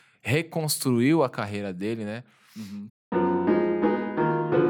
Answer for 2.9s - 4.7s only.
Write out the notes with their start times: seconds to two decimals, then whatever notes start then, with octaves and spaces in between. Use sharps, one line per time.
3.12 F#2 F3 B3
3.47 F3 G#3 D#4
3.82 G#3 B3 D#4 G#4
4.17 D#3 A#3 F4
4.52 D3 F3 B3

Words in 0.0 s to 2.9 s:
reconstruiu a carreira dele, né? Uhum.